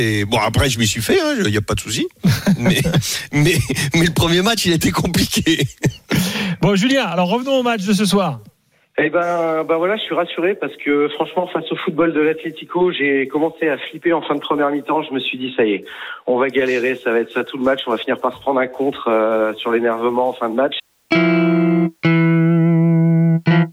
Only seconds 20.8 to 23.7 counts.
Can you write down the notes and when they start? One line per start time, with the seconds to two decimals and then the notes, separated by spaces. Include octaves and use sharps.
21.12 F3 E4
22.05 E3
23.47 E3 F3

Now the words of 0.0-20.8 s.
Et bon, après, je m'y suis fait, il y a pas de souci. mais, mais, mais le premier match, il était compliqué. Bon, Julien, alors revenons au match de ce soir. Eh ben, ben voilà, je suis rassuré parce que franchement, face au football de l'Atlético, j'ai commencé à flipper en fin de première mi-temps. Je me suis dit, ça y est, on va galérer, ça va être ça tout le match. On va finir par se prendre un contre euh, sur l'énervement en fin de match.